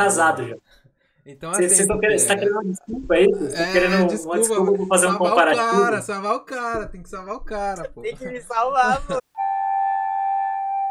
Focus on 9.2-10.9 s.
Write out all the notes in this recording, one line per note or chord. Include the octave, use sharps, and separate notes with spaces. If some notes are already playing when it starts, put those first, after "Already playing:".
G5 A5